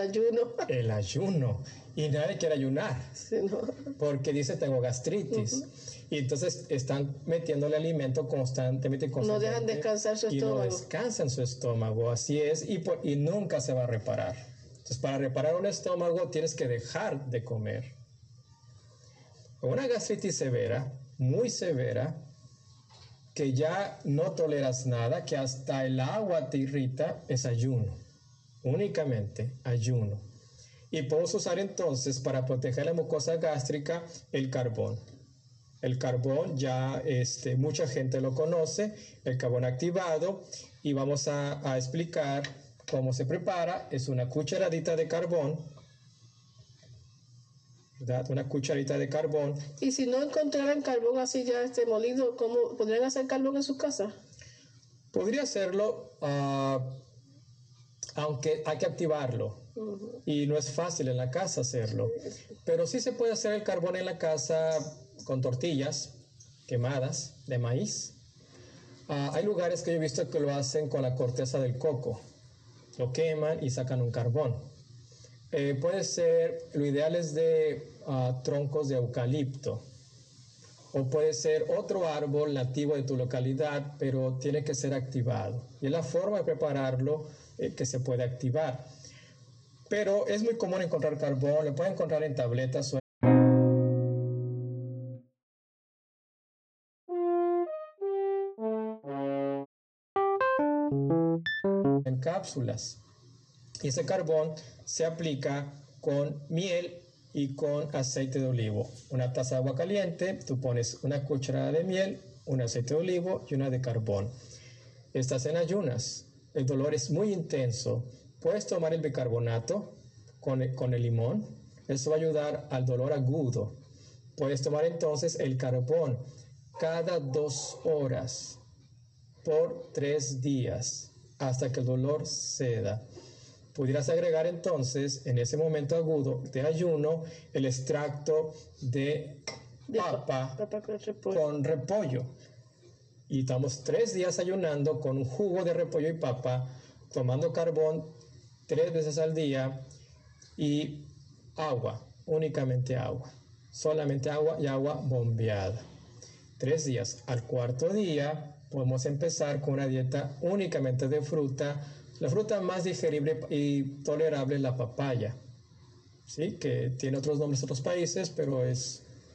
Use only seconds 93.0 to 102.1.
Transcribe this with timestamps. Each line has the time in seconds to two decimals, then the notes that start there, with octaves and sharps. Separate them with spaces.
93.23 B2 C4 D#4 F#4
97.09 F4
97.67 D#5
98.01 G4
98.59 A3
99.04 C#3
100.16 G4
100.41 C5
100.59 D4
100.92 C#3
101.10 E3
101.46 A6
101.64 G3
101.85 C#3